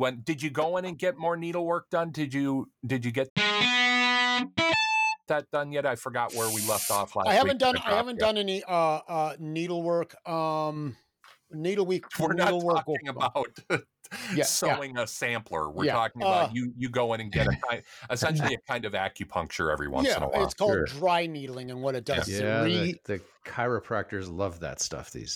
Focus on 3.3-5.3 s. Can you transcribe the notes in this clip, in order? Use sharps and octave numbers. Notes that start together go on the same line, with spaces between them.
G#3
B3
E4
A5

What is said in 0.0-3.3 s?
went. Did you go in and get more needlework done? Did you Did you get